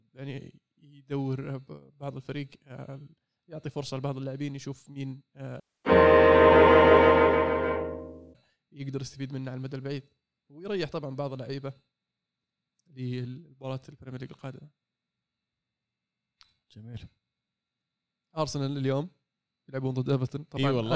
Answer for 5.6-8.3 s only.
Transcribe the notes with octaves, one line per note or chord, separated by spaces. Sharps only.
E2 C3 D#3 G#3 C4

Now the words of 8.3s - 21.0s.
يقدر يستفيد منه على المدى البعيد. ويريح طبعا بعض اللعيبة للمباراة ال Premier League القادمة. جميل. ارسنال اليوم يلعبون ضد ايفرتون طبعا إي والله.